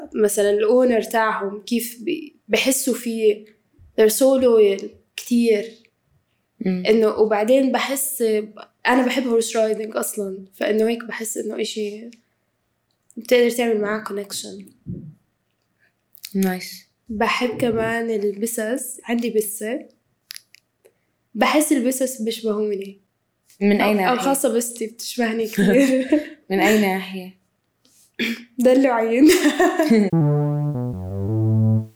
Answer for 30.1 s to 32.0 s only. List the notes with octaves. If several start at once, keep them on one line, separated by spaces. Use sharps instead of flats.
E3
D3
B2
F#2
G2
A2